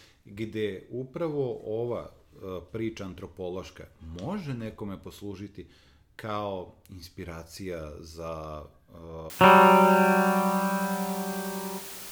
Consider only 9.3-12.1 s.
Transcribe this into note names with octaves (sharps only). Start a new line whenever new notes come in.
F#3 G3